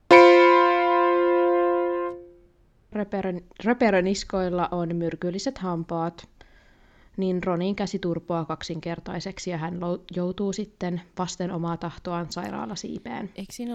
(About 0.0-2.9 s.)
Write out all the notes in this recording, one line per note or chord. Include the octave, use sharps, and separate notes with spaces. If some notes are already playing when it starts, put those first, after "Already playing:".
F4 C5 B5 C#7 D7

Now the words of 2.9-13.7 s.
röperön, röperöniskoilla on myrkylliset hampaat, niin Ronin käsi turpoaa kaksinkertaiseksi ja hän joutuu sitten vasten omaa tahtoaan sairaalasiipeen. Eikö siinä